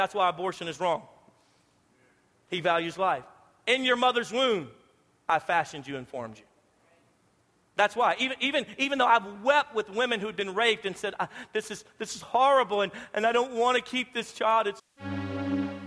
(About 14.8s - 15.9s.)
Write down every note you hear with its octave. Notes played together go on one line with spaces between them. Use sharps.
G2 C#4